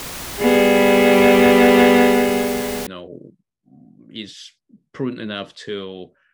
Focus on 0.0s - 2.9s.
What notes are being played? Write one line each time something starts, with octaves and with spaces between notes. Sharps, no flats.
G3 B3 G#4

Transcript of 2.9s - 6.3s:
know, is prudent enough to